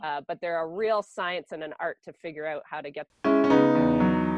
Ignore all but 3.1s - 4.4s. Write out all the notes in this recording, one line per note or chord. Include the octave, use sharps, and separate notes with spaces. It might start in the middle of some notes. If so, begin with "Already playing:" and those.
G#3 C#4 E4
C#4
C#3 B3 D#4
E2
F#3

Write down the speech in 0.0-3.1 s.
uh, but they're a real science and an art to figure out how to get